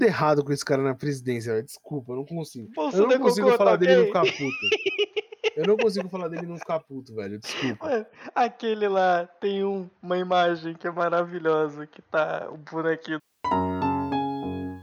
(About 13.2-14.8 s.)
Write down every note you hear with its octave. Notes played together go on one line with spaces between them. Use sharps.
B5
F#2 A#5
C#3 A5
C#3 G#5
F#2